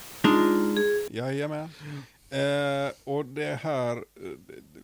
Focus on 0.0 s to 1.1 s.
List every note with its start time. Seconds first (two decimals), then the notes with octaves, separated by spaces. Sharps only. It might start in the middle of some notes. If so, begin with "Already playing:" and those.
0.24 G#3 D4 D#4 F4
0.77 G#4